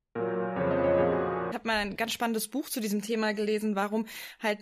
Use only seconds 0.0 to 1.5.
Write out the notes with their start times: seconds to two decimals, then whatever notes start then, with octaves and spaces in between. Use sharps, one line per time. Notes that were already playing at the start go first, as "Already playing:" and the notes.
0.15 A#2 F#3 A#4
0.56 F2 C#3 F3 C#5
0.71 D#5
0.84 C#5
0.98 A#2 F3 G#4
1.12 F#4